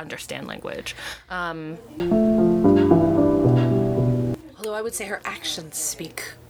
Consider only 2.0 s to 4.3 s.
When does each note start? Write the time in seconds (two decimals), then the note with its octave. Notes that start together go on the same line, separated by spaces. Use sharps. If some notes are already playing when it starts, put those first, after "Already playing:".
Already playing: F3
2.11 A3
2.38 F3
2.64 G2
2.91 E3
3.17 D4
3.44 B2
3.71 G3
3.97 B2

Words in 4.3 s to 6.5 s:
Although I would say her actions speak